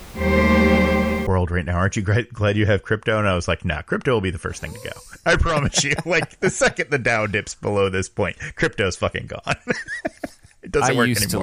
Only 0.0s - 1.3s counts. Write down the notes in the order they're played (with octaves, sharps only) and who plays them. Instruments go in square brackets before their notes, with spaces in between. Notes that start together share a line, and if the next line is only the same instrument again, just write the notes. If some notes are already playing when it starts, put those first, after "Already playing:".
[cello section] D#2 F#3 G3 A3 G4 C5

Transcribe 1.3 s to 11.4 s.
world right now, aren't you glad, you have crypto? And I was like, nah, crypto will be the first thing to go. I promise you. like the second the Dow dips below this point, crypto's fucking gone. it doesn't I work used anymore.